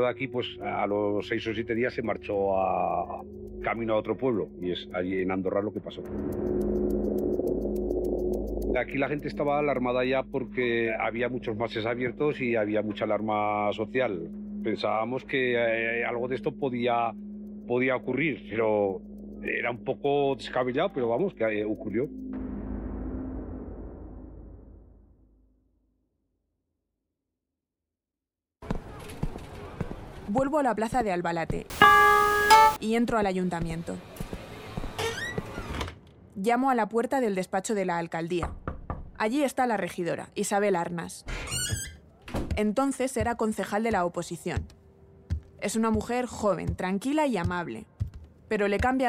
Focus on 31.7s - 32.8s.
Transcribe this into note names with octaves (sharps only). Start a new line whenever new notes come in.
G#4 D6
A4 D5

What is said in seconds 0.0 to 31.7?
de aquí, pues a los seis o siete días se marchó a camino a otro pueblo, y es allí en Andorra lo que pasó. Aquí la gente estaba alarmada ya porque había muchos mases abiertos y había mucha alarma social. Pensábamos que eh, algo de esto podía, podía ocurrir, pero era un poco descabellado, pero vamos, que eh, ocurrió. Vuelvo a la plaza de Albalate